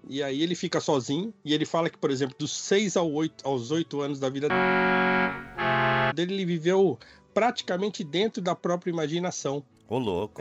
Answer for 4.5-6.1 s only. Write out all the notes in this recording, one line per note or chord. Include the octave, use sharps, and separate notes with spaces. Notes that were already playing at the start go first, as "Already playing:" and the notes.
Already playing: C#3 F#3 A#3
C3 F3 A3 G#4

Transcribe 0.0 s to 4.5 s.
E aí ele fica sozinho. E ele fala que, por exemplo, dos 6 ao 8, aos 8 anos da vida